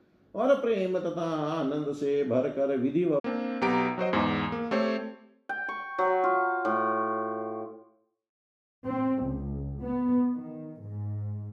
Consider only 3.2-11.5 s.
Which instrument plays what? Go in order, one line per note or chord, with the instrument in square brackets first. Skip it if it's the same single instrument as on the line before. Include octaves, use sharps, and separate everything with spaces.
[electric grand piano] A#3 C4 D4
B1 B3 G4 A#5 D7
F#3 F#4 C5 D#5
E2 G#2
A#3
A3 C4 G4 C5 C#5
[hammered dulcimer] G5
C#6
F#3
F4
A2
[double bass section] C4
C#2
B3
D#3
G#2